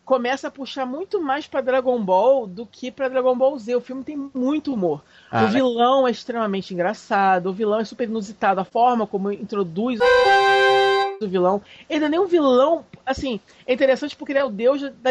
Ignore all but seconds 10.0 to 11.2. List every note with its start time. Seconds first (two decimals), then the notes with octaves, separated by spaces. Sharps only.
10.01 B4 C5 G5
10.25 G4